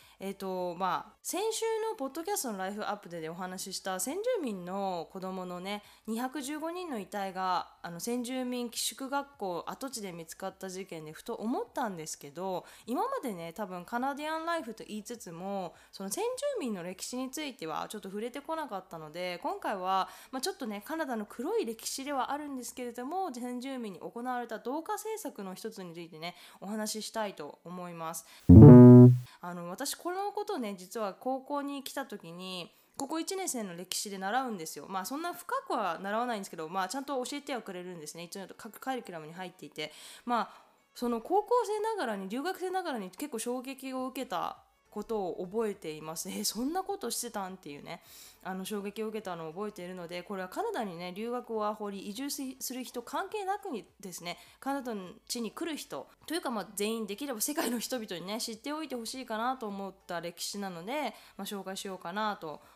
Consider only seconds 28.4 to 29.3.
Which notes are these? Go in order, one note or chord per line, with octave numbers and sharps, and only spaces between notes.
F2
A2
D3
B2